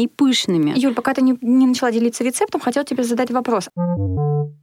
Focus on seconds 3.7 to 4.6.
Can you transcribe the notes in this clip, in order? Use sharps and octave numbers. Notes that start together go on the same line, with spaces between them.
F3
F3
G2
F#2
D3